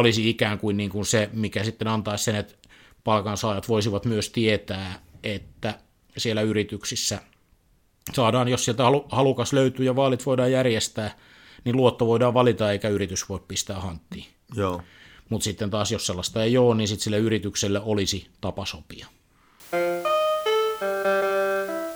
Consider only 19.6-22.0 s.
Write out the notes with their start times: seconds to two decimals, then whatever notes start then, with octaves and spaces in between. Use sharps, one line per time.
19.73 F3
20.05 D#5
20.46 A4
20.81 G3
21.04 G3
21.22 G3
21.68 E4